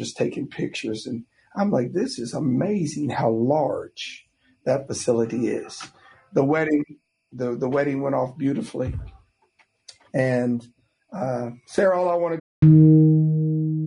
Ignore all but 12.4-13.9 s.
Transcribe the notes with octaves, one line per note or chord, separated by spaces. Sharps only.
D#3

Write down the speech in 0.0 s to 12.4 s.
just taking pictures. And I'm like, this is amazing how large that facility is. The wedding, the, the wedding went off beautifully. And uh, Sarah, all I want